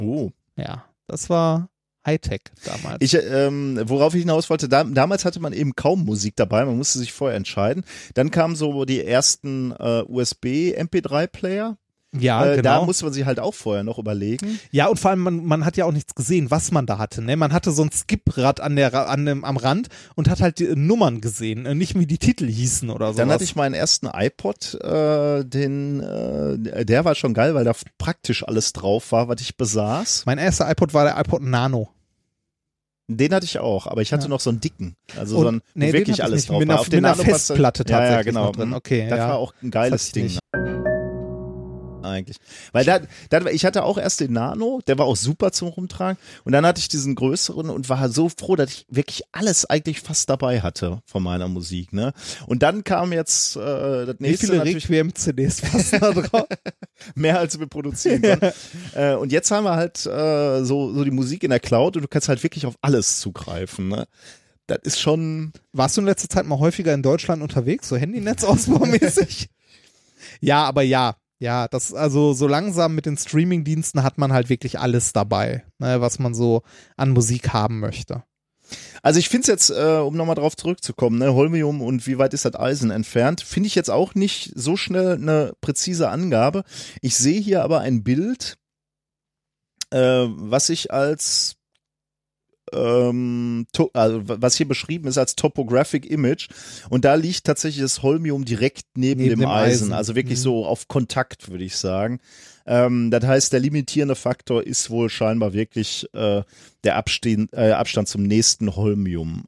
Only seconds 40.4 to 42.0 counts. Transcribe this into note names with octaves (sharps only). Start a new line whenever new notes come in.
C2 B2 F#3 C#5
D#5